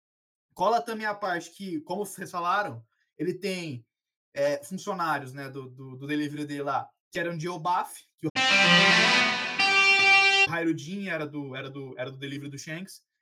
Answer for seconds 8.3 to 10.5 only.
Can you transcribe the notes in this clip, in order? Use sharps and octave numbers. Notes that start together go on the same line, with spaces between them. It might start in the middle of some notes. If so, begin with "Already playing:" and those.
C4
G3
F3
G3
A3
B3
G4
G4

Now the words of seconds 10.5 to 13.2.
Hairudin era do, era, do, era do delivery do Shanks.